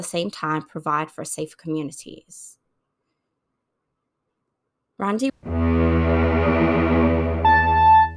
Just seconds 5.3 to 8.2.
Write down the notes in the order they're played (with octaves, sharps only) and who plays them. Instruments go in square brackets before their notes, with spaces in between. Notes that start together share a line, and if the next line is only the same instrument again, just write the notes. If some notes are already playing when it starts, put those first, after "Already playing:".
[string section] E2
[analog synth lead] A5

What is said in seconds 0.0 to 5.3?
the same time provide for safe communities. Randy